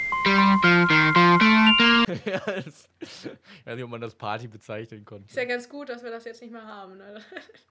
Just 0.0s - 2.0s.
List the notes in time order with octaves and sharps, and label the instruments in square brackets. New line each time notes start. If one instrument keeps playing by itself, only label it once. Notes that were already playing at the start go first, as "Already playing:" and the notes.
Already playing: [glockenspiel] C7
C6
[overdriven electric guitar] G3
[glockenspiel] C6
[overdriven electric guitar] F3 [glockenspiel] F6
[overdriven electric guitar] D#3 [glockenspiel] C7
[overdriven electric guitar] F3 [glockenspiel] C6
[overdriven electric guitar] A3 [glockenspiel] D7
[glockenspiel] F7
[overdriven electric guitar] A#3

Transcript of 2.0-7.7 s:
ja, das, ich weiß nicht, ob man das Party bezeichnen konnte. Ist ja ganz gut, dass wir das jetzt nicht mehr haben. Ne?